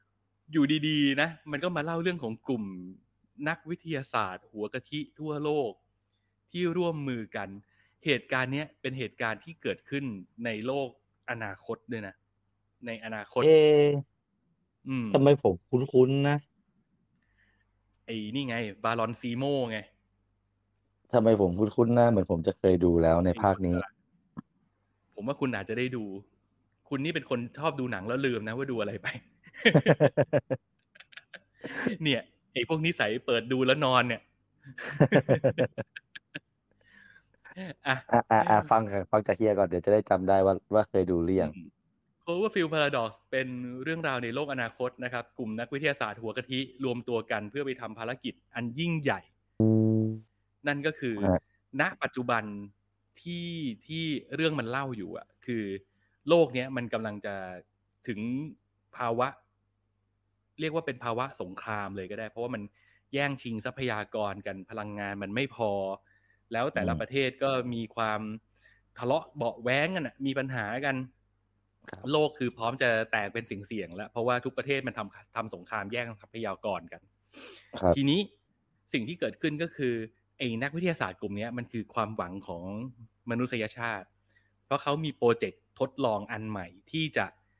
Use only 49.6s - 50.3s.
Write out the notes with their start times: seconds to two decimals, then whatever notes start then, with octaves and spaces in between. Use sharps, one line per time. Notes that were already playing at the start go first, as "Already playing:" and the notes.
Already playing: A2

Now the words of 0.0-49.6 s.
อยู่ดีๆ นะ มันก็มาเล่าเรื่องของกลุ่มนักวิทยาศาสตร์ หัวกะทิทั่วโลกที่ร่วมมือกันเหตุการณ์เนี้ยเป็นเหตุการณ์ที่เกิดขึ้นในโลกอนาคตด้วยนะในอนาคต เอะอืมทำไมผมคุ้นๆนะไอ้นี่ไง บารอนซีโมไงทำไมผมคุ้นๆนะเหมือนผมจะเคยดูแล้วในภาคนี้ผมว่าคุณอาจจะได้ดูคุณนี่เป็นคนชอบดูหนังแล้วลืมนะว่าดูอะไรไปเนี่ยไอ้พวกนิสัยเปิดดูแล้วนอนเนี่ยอะอะอะอะฟังกันฟังจากเฮียก่อนเดี๋ยวจะได้จำได้ว่าว่าเคยดูหรือยัง Cloverfield Paradox เป็น เรื่องราวในโลกอนาคตนะครับ กลุ่มนักวิทยาศาสตร์หัวกะทิรวมตัวกันเพื่อไปทำภารกิจอันยิ่งใหญ่